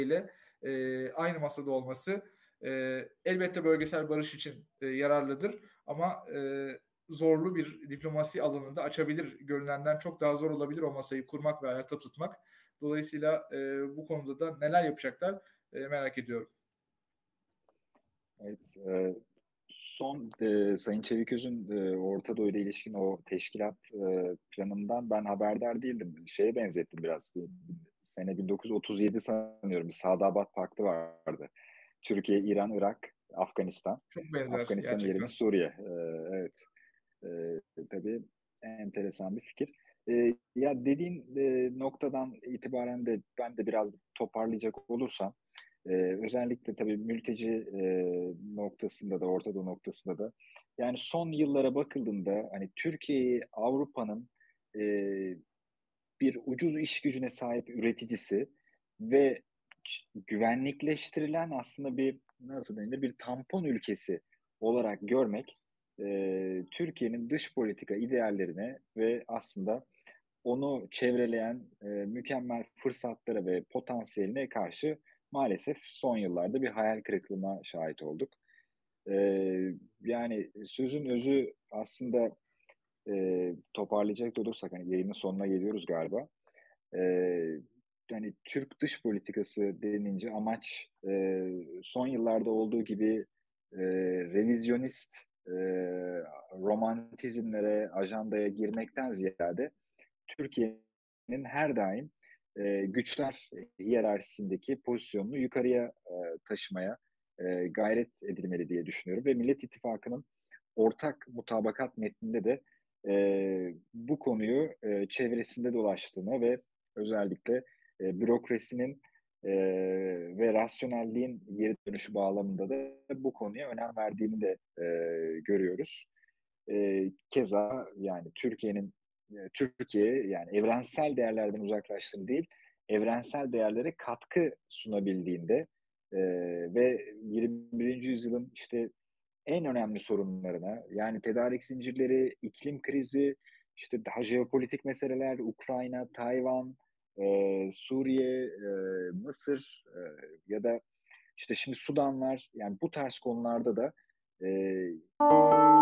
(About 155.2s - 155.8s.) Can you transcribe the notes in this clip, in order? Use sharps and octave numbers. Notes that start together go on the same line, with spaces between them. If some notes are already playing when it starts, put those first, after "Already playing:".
Already playing: D4
D#3
A4